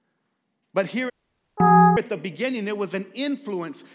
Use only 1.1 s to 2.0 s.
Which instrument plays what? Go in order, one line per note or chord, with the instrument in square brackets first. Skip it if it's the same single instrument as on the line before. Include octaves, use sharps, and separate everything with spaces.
[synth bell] F3 [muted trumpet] G#4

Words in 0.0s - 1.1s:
But here